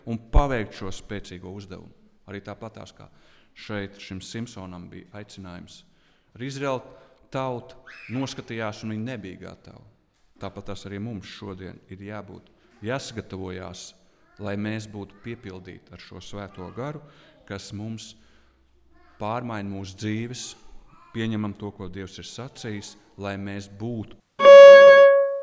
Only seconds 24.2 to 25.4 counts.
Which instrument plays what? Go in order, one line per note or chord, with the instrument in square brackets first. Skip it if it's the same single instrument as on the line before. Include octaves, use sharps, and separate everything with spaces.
[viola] C#5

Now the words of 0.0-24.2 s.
un paveikt šo spēcīgo uzdevumu. Arī tāpatās kā šeit šim Simpsonam bija aicinājums. Ar Izraēlu tautu noskatījās, un viņi nebija gatavi. Tāpat tas arī mums šodien ir jābūt. Jāsagatavojās lai mēs būtu piepildīti ar šo svēto garu, kas mums pārmaina mūsu dzīves, pieņemam to, ko Dievs ir sacījis, lai mēs būtu